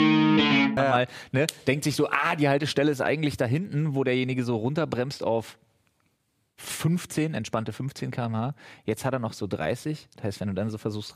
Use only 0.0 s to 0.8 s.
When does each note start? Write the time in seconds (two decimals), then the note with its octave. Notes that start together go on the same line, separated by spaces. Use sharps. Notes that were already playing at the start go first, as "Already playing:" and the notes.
Already playing: D#3 A3
0.31 G#3
0.39 D3 A3
0.51 C#3